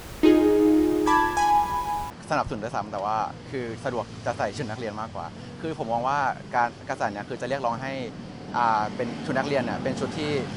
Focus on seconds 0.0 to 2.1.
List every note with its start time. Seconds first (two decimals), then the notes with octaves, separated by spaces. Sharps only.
0.23 D#4 F4 G#4
1.06 A5 B5 D6 G#6
1.37 G#5 B5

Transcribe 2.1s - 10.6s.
สนับสนุนด้วยซ้ำแต่ว่าคือสะดวกจะใส่ชุดนักเรียนมากกว่าคือผมมองว่าการกระแสเนี้คือจะเรียกร้องให้อ่าเป็นชุดนักเรียนเนี่ยเป็นชุดที่